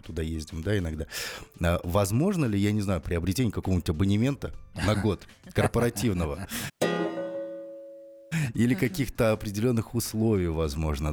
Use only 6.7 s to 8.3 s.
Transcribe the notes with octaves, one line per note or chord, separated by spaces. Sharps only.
F3 G#3 C#5
E4
C#5
C#5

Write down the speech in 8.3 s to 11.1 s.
или каких-то определенных условий, возможно,